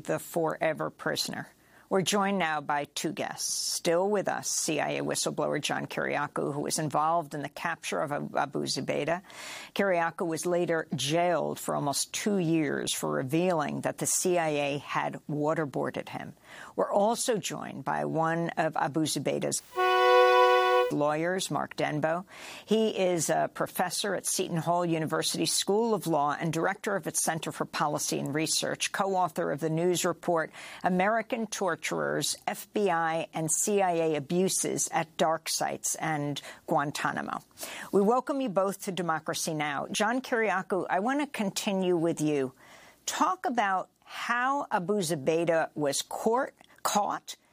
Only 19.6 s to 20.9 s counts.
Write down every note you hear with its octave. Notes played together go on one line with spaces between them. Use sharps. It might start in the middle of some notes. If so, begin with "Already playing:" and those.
F#4 B4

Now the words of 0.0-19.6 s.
The Forever Prisoner. We're joined now by two guests. Still with us, CIA whistleblower John Kiriakou, who was involved in the capture of Abu Zubaydah. Kiriakou was later jailed for almost two years for revealing that the CIA had waterboarded him. We're also joined by one of Abu Zubaydah's